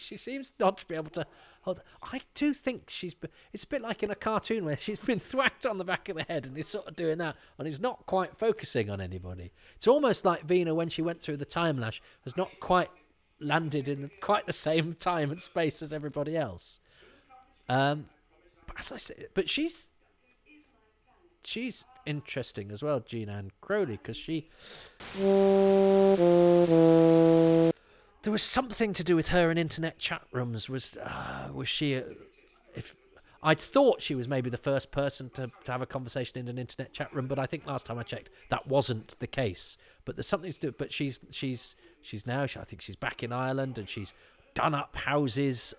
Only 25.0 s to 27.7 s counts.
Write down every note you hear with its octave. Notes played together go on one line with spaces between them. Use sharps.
G3
F3
E3